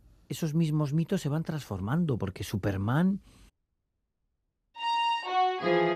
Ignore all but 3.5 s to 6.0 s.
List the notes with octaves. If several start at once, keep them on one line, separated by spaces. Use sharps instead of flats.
A#5
F#4
E3 F3 G#4